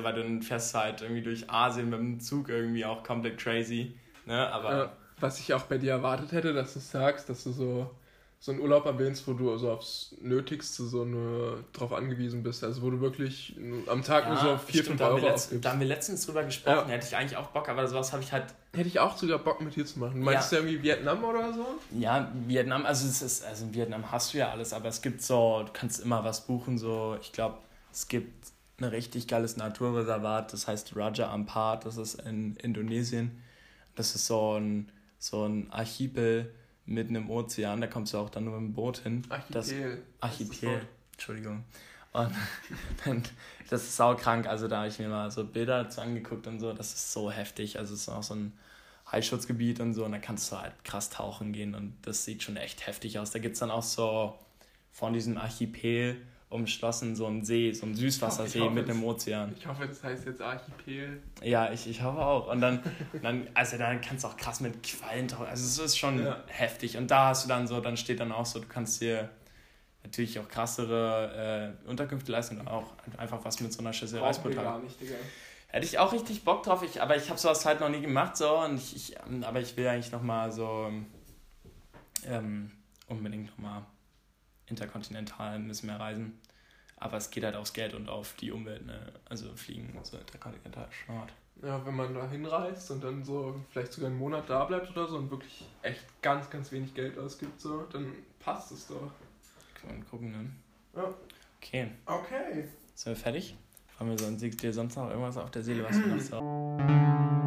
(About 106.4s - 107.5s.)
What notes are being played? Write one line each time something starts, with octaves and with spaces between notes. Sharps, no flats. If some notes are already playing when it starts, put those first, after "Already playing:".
Already playing: D3
C#3
D3